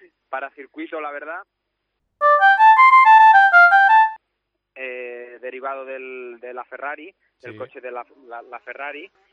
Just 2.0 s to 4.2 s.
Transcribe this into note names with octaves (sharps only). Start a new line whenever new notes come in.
D5
G5
A5
C6
C6
A5
A5
G5
F5
G5
A5